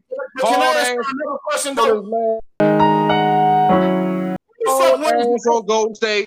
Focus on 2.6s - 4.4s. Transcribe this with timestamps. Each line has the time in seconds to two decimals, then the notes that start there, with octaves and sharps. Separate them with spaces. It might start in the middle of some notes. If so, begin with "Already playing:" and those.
Already playing: D#3 G#3 D#4
2.80 A#5
3.09 F#5
3.69 F#3 C#4 E4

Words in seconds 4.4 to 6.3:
Who the Haul fuck wins? ass on Golden State.